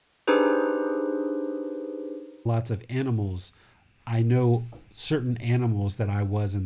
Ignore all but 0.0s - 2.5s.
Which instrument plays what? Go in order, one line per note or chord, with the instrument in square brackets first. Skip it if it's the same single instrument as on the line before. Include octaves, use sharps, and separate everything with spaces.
[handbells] D4 D#4 G4 G#4 B4 C5